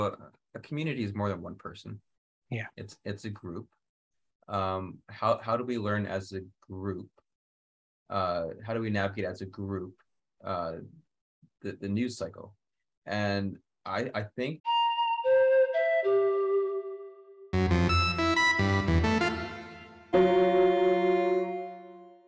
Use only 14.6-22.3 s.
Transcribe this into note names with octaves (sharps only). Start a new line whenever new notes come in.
A#5
C5
E5
G4
F#2
F2
E6
E4
B5
G2
E2
A3
F4
F#3 F4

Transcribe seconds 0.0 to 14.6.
a, a community is more than one person. Yeah. it's it's a group. Um how how do we learn as a group? Uh how do we navigate as a group uh the, the news cycle? And i i think